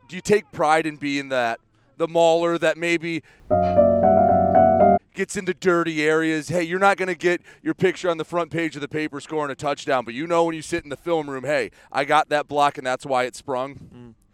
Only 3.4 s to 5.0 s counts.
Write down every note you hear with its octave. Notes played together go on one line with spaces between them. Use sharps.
F#2 D#5 F5
A#3 D5 E5
G3 E5 F#5
F5
F#2 E5 F#5
A#3 E5 F#5
G3 D#5 F5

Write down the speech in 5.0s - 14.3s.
gets into dirty areas. Hey, you're not going to get your picture on the front page of the paper scoring a touchdown, but you know when you sit in the film room, hey, I got that block and that's why it sprung. Mm.